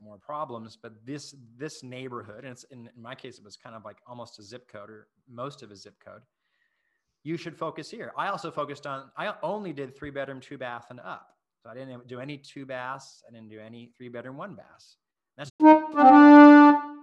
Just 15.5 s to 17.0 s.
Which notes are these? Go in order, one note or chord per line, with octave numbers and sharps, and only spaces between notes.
D#4
D4
C4
D4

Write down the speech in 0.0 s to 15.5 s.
more problems. But this this neighborhood, and it's in, in my case, it was kind of like almost a zip code or most of a zip code. You should focus here. I also focused on. I only did three bedroom, two bath, and up. So I didn't do any two baths. I didn't do any three bedroom, one baths. That's